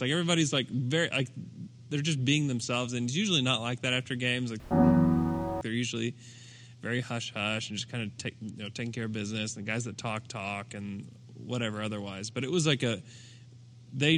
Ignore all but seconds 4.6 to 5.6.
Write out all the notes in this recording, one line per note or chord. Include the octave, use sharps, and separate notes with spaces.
F#2 E3 B3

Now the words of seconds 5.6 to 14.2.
they're usually very hush hush and just kind of take you know taking care of business. And the guys that talk talk and whatever otherwise. But it was like a they